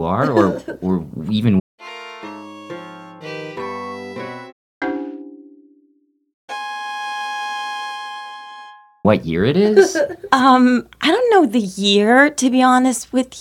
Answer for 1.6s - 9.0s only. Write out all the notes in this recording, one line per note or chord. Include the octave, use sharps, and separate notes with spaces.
A3 F4 A#4
G#2 C#5
F3 C4 F4
D#3 G4 B4
G2 G3 B3 E5 C#6
B2 C4 F#4 B4 C#5
C#4 D4 E4 G4 C5 F#5
G#5 C6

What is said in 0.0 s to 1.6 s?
are or, or even